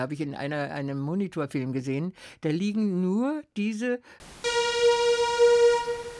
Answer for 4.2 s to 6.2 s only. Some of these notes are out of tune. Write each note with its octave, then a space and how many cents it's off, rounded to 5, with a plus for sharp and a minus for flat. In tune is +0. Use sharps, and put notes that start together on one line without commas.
A#4 +30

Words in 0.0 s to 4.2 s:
habe ich in einer, einem Monitorfilm gesehen. Da liegen nur diese